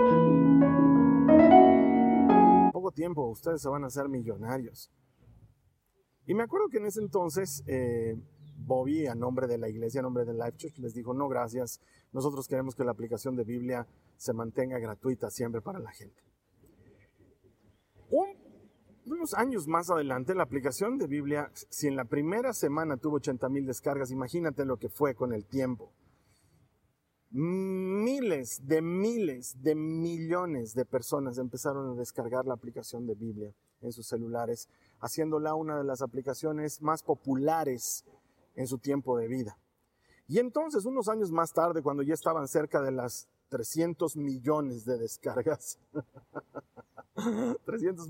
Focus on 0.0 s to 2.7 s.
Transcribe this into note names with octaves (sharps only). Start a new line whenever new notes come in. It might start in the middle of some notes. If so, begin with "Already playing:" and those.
Already playing: A#3 B4
E3
C#3
C#4
C#3 C#5
C#3
A#3
A#3
A#3 D#4 D#5
E4 E5
C#4
F#4 F#5
A#3
A#3
A#3
C#4
F#3 G#4 G#5
F#3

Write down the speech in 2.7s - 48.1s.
poco tiempo ustedes se van a hacer millonarios. Y me acuerdo que en ese entonces eh, Bobby, a nombre de la iglesia, a nombre de Life Church, les dijo, no, gracias, nosotros queremos que la aplicación de Biblia se mantenga gratuita siempre para la gente. Un unos años más adelante, la aplicación de Biblia, si en la primera semana tuvo 80 mil descargas, imagínate lo que fue con el tiempo. miles de miles de millones de personas empezaron a descargar la aplicación de Biblia en sus celulares, haciéndola una de las aplicaciones más populares en su tiempo de vida. Y entonces, unos años más tarde, cuando ya estaban cerca de las 300 millones de descargas, 300